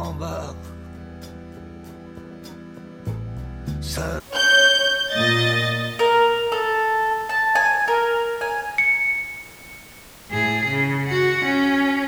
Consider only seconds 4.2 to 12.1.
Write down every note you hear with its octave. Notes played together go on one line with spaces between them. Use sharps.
C#5 G6
A#2 D#5 A6
A#4
A4
A5
G#5
A#4
G#5
C#7
A2 G#4
C#3
F#4 F#5
C#4